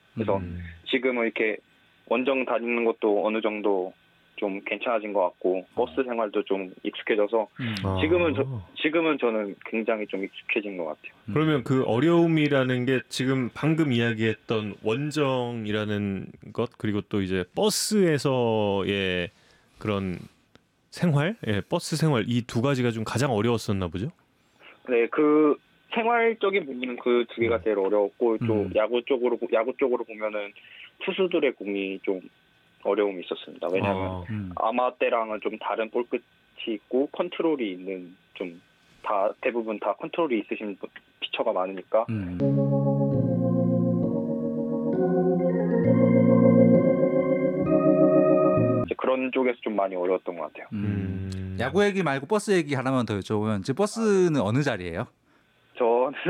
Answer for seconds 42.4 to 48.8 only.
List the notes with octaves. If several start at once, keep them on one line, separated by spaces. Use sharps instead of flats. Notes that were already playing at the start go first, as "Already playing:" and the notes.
Already playing: C#3 G#3 C#4
A#2 F3 C4
D#3 A#3 C#4
F3 F#3 C4 F#4
C5
A#4
G#4
A#3 A#4
A#2 F3 A#3 C4 C#4 C5
D#3 F#3 C#4
D#3 F#3 C#4 D#4 D#5
A#2 F#3 C4